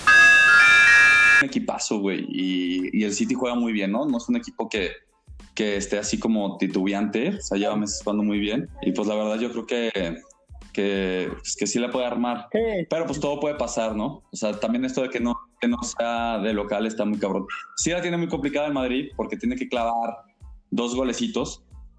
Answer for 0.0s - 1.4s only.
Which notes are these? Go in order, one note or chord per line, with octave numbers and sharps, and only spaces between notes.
D#6 G6 G#6 E7
D#6 E7
F6
G#6 A6 D7
G#6 A#6
E7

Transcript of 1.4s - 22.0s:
equipazo, güey. Y, y el City juega muy bien, ¿no? No es un equipo que, que esté así como titubeante. O sea, lleva meses jugando muy bien. Y pues la verdad, yo creo que, que, pues, que sí la puede armar. Sí, Pero pues todo puede pasar, ¿no? O sea, también esto de que no, que no sea de local está muy cabrón. Sí la tiene muy complicada el Madrid porque tiene que clavar dos golecitos.